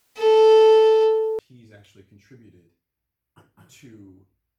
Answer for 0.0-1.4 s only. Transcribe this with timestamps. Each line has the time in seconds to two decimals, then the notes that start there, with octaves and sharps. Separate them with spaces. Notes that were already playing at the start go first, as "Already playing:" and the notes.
0.18 A4